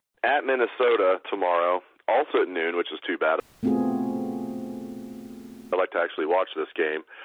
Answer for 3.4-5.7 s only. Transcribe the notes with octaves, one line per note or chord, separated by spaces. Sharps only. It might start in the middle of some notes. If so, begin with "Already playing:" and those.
A3 B3 C4 F4 F#4 G#4